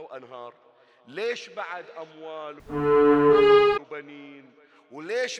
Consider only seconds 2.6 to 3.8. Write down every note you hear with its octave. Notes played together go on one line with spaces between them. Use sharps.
D3
G#4